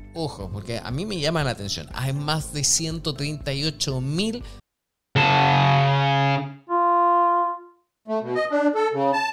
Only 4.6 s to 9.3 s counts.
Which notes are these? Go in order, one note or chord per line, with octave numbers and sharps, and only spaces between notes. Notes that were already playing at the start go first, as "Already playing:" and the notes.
C#3 A5
F4
A3
B2
D#5
D4
A4
C#3
A5